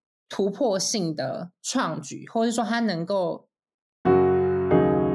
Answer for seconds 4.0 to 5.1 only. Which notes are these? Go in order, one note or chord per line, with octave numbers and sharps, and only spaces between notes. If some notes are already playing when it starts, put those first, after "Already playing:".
F#2 C#3 F#3 F#4
D#2 C#3 F#3 D#4 G#4